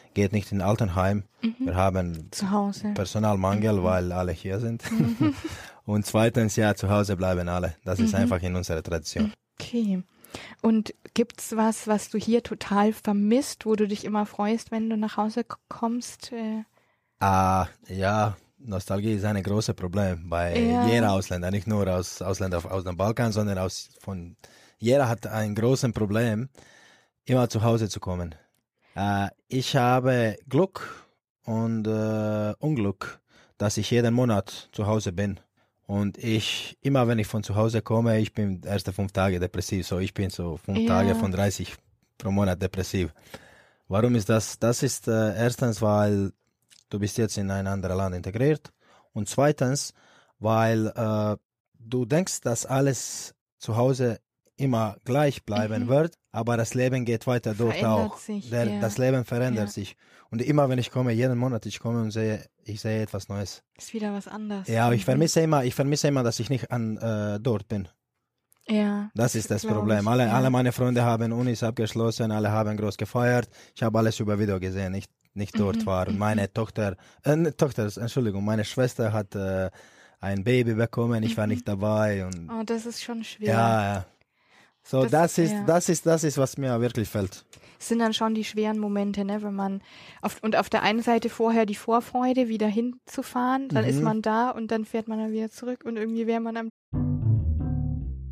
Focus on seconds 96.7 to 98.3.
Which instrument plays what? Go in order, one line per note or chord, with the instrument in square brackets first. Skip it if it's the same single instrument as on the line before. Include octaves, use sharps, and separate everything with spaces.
[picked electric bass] F#1 D3 B3 D4
A2 C#3
F1 D#2
D1 D3 B3 C4
C2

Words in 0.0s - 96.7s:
geht nicht in Altenheim. Mhm. Wir haben zu Hause. Personalmangel, mhm. weil alle hier sind. Mhm. Und zweitens, ja, zu Hause bleiben alle. Das ist mhm. einfach in unserer Tradition. Okay. Und gibt's was, was du hier total vermisst, wo du dich immer freust, wenn du nach Hause kommst? Äh? Ah, ja, Nostalgie ist ein großes Problem bei ja. jeder Ausländer, nicht nur aus Ausländer aus dem Balkan, sondern aus von jeder hat ein großes Problem, immer zu Hause zu kommen. Äh, ich habe Glück und äh, Unglück, dass ich jeden Monat zu Hause bin. Und ich, immer wenn ich von zu Hause komme, ich bin erste fünf Tage depressiv. So, ich bin so fünf ja. Tage von 30 pro Monat depressiv. Warum ist das? Das ist äh, erstens, weil du bist jetzt in ein anderes Land integriert. Und zweitens, weil äh, du denkst, dass alles zu Hause immer gleich bleiben mhm. wird, aber das Leben geht weiter dort verändert auch. Sich, Der, ja. Das Leben verändert ja. sich. Und immer wenn ich komme, jeden Monat ich komme und sehe, ich sehe etwas Neues. Ist wieder was anderes. Ja, ich mhm. vermisse immer, ich vermisse immer, dass ich nicht an äh, dort bin. Ja. Das ist das Problem. Ich, alle, ja. alle meine Freunde haben Unis abgeschlossen, alle haben groß gefeiert. Ich habe alles über Video gesehen, nicht nicht dort mhm. war. Und mhm. meine Tochter, äh, Tochter, Entschuldigung, meine Schwester hat äh, ein Baby bekommen, ich war mhm. nicht dabei. Und oh, das ist schon schwer. Ja, ja. So, das, das ist, ja. das ist, das ist, was mir wirklich fällt. Es sind dann schon die schweren Momente, ne, wenn man auf, und auf der einen Seite vorher die Vorfreude, wieder hinzufahren, dann mhm. ist man da und dann fährt man dann wieder zurück und irgendwie wäre man am